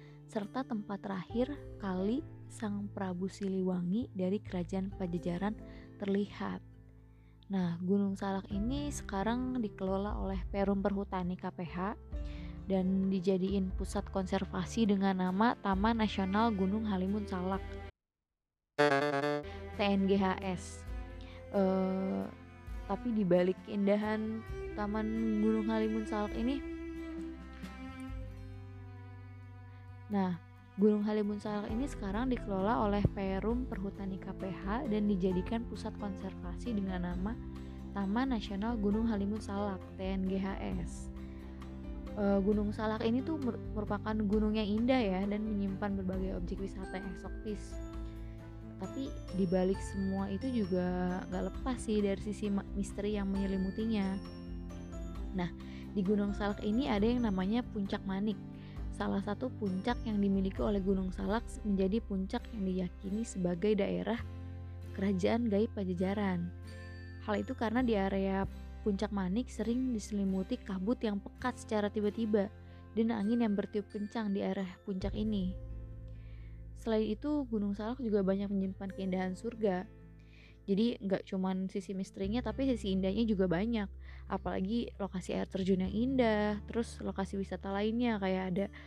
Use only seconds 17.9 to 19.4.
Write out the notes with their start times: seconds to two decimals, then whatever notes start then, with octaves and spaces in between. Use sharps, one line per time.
18.79 D3
18.90 C#3
19.01 D3
19.12 C#3
19.22 D3